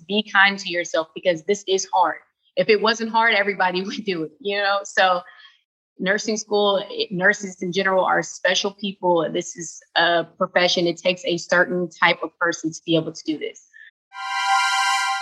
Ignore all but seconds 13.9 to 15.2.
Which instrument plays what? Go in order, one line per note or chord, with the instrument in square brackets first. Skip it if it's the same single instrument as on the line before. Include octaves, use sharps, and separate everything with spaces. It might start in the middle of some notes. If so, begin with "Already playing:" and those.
[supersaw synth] G5 B5 C6 F6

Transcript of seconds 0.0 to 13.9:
Be kind to yourself because this is hard. If it wasn't hard, everybody would do it, you know. So nursing school, nurses in general are special people. This is a profession. It takes a certain type of person to be able to do this.